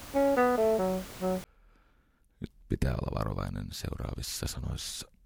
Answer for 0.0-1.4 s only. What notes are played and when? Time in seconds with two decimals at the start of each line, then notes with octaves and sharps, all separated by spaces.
0.15 C#4
0.37 B3
0.58 A3
0.79 F#3
1.21 F#3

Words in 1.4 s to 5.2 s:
Nyt pitää olla varovainen seuraavissa sanoissa.